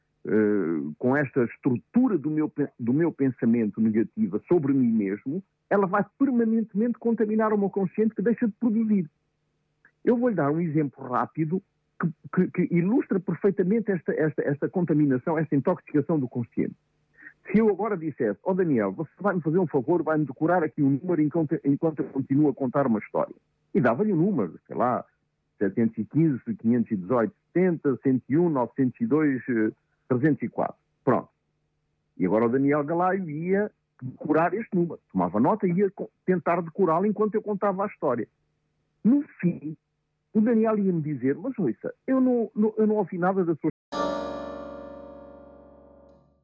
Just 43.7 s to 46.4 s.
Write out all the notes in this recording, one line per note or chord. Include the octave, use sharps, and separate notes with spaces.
C#2 F#2 A#3 D4 A4